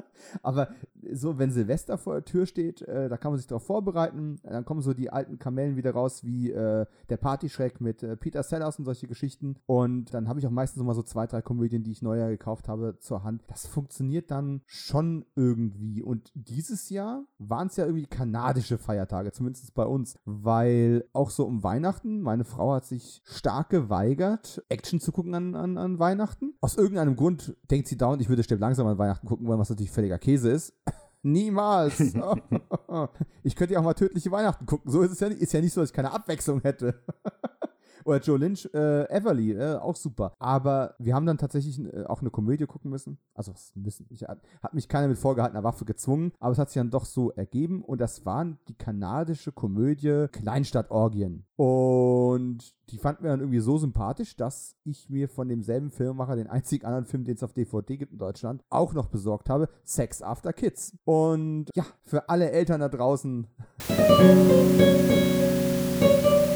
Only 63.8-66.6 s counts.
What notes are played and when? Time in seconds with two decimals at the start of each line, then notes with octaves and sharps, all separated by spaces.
63.89 E5
63.98 D#5
64.09 D5
64.18 E2 C#3 F#3 C#5
64.49 C5
64.79 C#5
65.10 C#5
66.02 C#5
66.24 D5